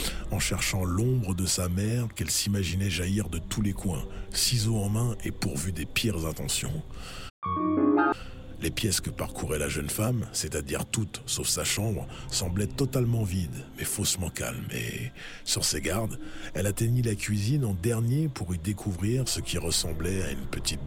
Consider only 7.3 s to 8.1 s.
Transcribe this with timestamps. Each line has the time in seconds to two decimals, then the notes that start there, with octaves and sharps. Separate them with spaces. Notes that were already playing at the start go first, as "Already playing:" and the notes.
7.43 F#2 C#6 D6
7.56 D#4 F4
7.77 C4 D4 E4 F4 G#4
7.97 F5 G#5 A5 D#6 F6 G6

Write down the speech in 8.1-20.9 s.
Les pièces que parcourait la jeune femme, c'est-à-dire toutes sauf sa chambre, semblaient totalement vides, mais faussement calmes. Et, sur ses gardes, elle atteignit la cuisine en dernier pour y découvrir ce qui ressemblait à une petite